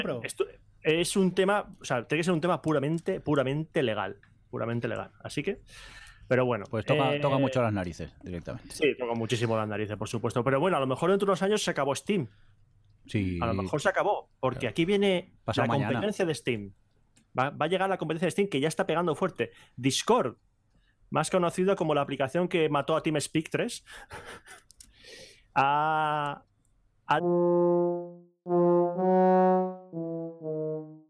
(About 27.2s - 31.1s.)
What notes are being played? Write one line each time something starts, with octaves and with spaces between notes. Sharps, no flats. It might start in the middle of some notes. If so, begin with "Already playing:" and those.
Already playing: F3
F3
F#3
E3
D#3